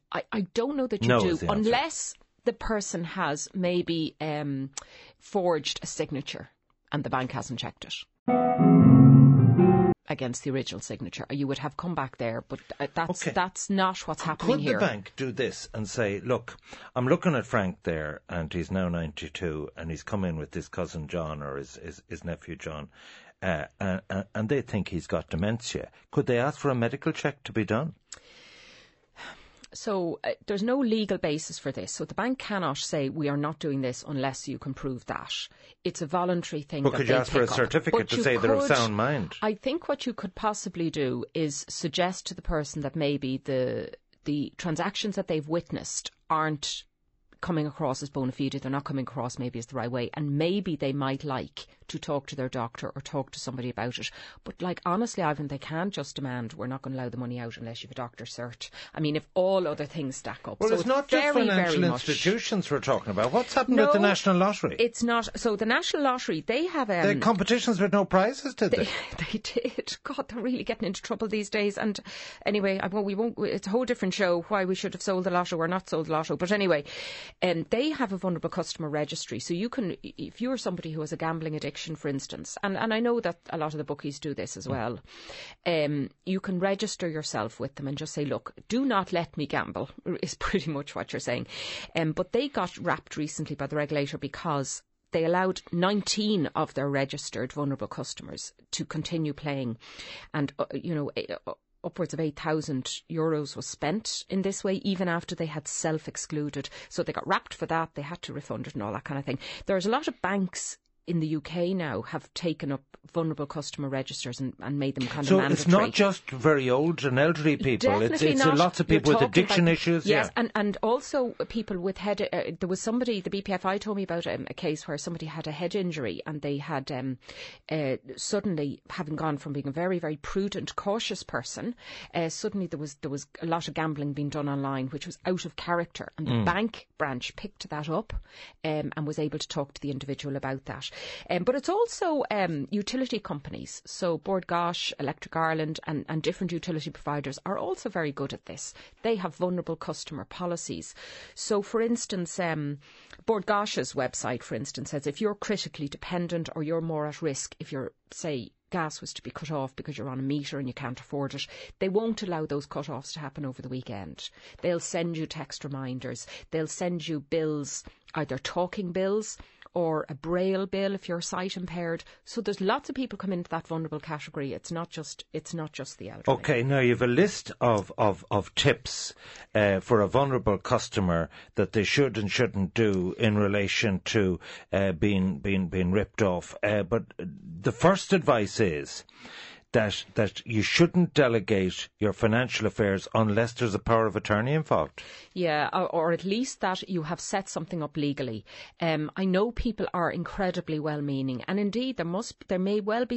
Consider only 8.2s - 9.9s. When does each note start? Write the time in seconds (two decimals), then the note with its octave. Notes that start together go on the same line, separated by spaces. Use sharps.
8.28 B3 B4 E5 F#5
8.58 E3 F#3 G#3 B3 C4
8.80 F#2 A#2 C#3 A3 B3 C4
9.36 A#2 F3 G4
9.56 D2 F#3 F4 F#4 G5